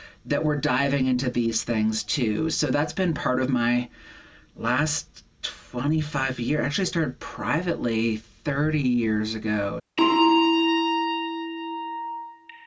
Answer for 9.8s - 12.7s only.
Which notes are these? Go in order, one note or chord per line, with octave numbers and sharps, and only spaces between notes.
E4 A#5 C6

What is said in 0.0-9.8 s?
that were diving into these things too. So that's been part of my last 25 years. Actually, started privately 30 years ago.